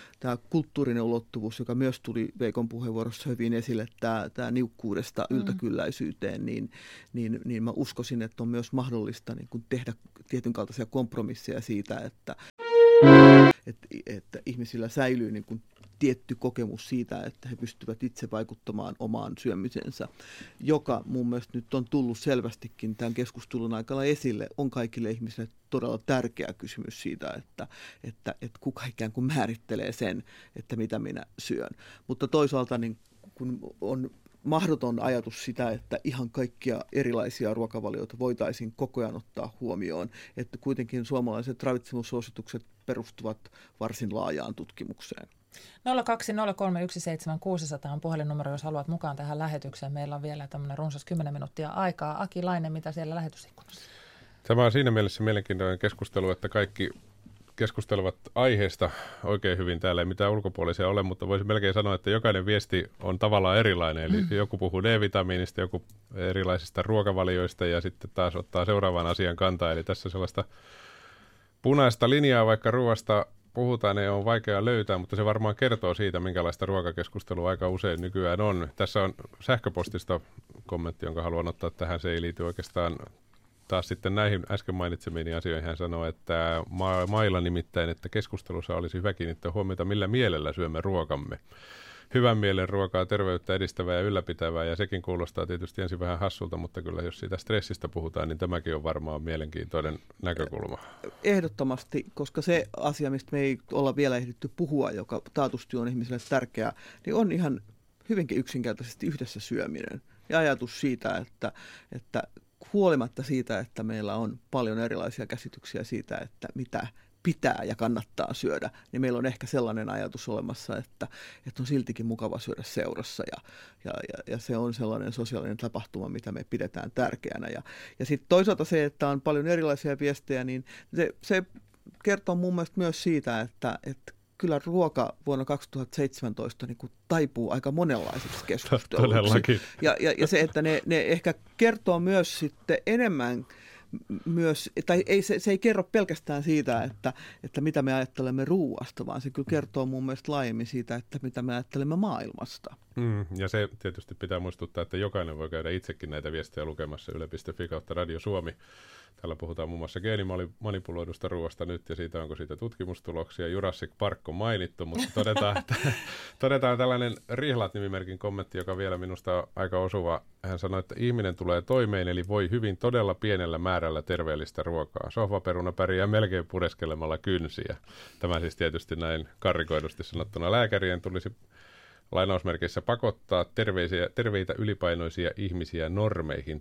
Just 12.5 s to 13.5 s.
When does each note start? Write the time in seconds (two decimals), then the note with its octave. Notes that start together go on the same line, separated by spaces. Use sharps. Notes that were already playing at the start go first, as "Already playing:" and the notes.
12.61 A#4
13.03 C#3 E4 F#4 C5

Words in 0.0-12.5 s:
tämä kulttuurinen ulottuvuus, joka myös tuli Veikon puheenvuorossa hyvin esille, tämä, tämä niukkuudesta mm. yltäkylläisyyteen, niin, niin, niin mä uskoisin, että on myös mahdollista niin kuin tehdä tietyn kaltaisia kompromisseja siitä, että,